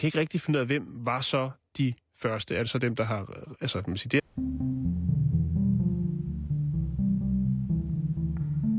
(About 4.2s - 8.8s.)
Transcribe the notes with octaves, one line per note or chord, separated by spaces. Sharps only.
D2 C4
C3 C4
E2 F3
B2 D3
E2 E3
B2 G3
D2 F3
D3
D2
D3
C2 E3
C3 G3
C2 G3
C3
D2 E3
D3
D2 E3
D3
A3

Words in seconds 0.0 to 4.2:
kan ikke rigtig finde ud af, hvem var så de første. Er det så dem, der har... Altså, man siger, det